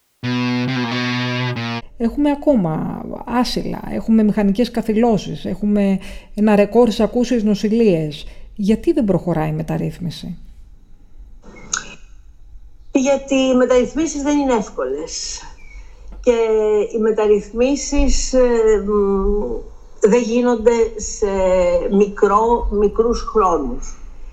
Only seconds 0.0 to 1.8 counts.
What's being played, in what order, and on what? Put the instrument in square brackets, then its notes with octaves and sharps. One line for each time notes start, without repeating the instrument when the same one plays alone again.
[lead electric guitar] B2
C3
B2
A#2
B2
A#2